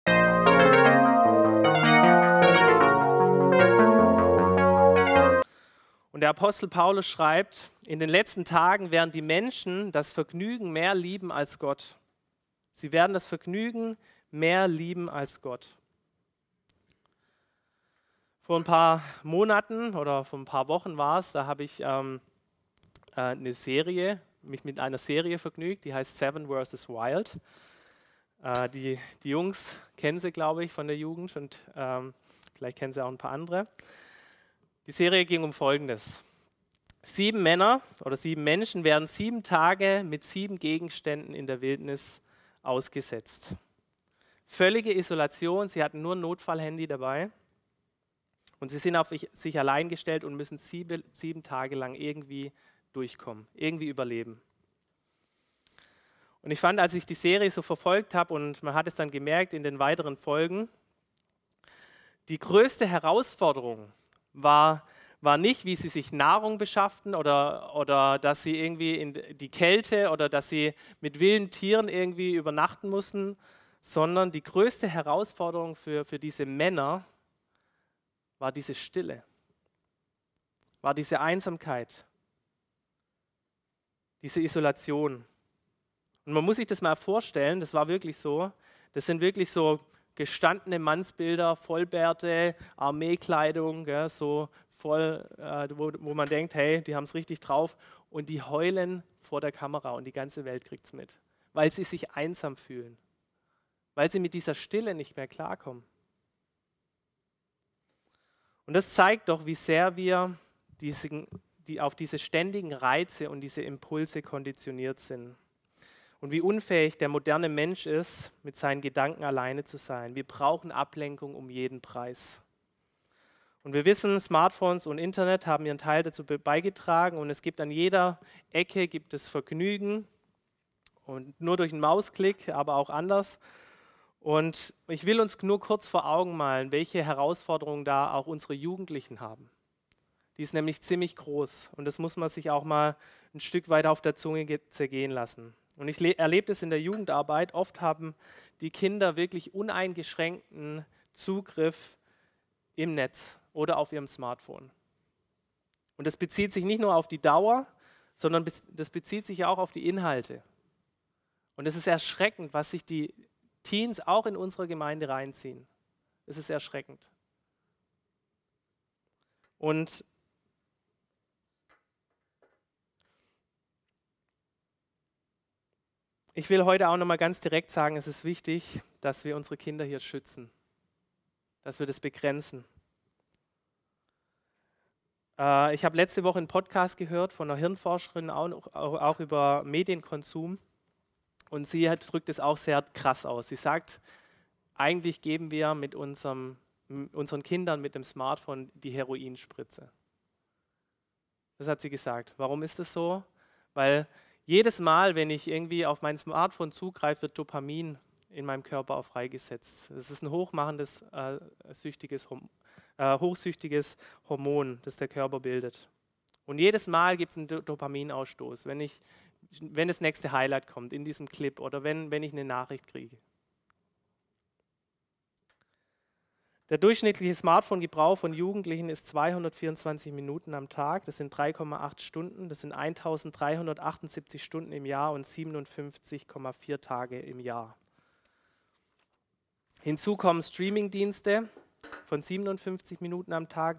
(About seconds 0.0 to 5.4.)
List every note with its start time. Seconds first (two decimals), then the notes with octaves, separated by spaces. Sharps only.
0.06 A#1 C5 D#5
0.27 A#1
0.46 C#3 A#4 C#5
0.59 A4 C5
0.65 C4
0.73 A#4 C#5
0.85 A#3 C5 D#5
1.05 A#3
1.25 A2
1.44 A2
1.64 D#3 F#5
1.75 F5
1.83 A#3 D#5 F#5
2.03 F3
2.22 F3
2.41 A1 A#4 C#5
2.54 F#4 A#4
2.61 A1
2.67 F4 A4
2.80 C#3 F#4 A#4
3.00 C#3
3.20 F#3
3.40 F#3
3.52 C5
3.59 A#2 A#4 C#5
3.79 A3
3.99 F2
4.18 F2
4.37 F#2
4.57 C#4
4.77 F#2
4.96 C#4 F#5
5.07 F5
5.15 F2 C5 D#5